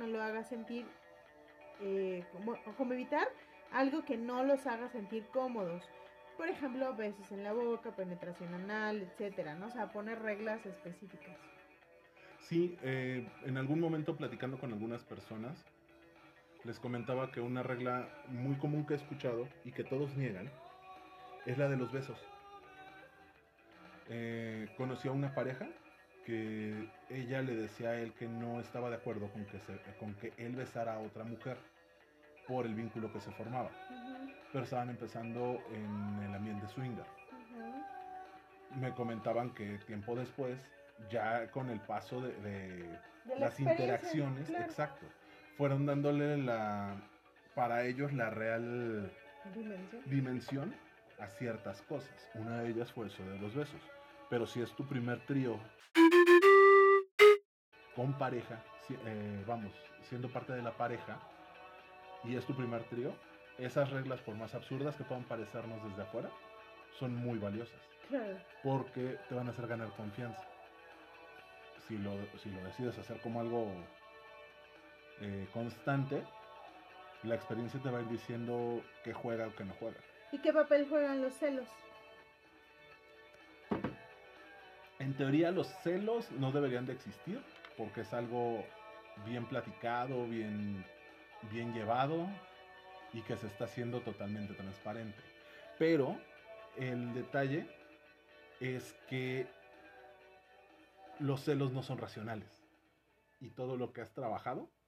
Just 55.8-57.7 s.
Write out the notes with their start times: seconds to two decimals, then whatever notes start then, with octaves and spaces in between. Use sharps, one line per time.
55.96 E4
56.11 F4
56.26 F4
56.42 G4
57.20 G#4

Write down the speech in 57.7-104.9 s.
con pareja, si- eh, vamos, siendo parte de la pareja, y es tu primer trío, esas reglas, por más absurdas que puedan parecernos desde afuera, son muy valiosas Claro. porque te van a hacer ganar confianza. Si lo, si lo decides hacer como algo eh, constante, la experiencia te va a ir diciendo que juega o que no juega. ¿Y qué papel juegan los celos? En teoría los celos no deberían de existir porque es algo bien platicado, bien, bien llevado y que se está haciendo totalmente transparente. Pero el detalle es que los celos no son racionales y todo lo que has trabajado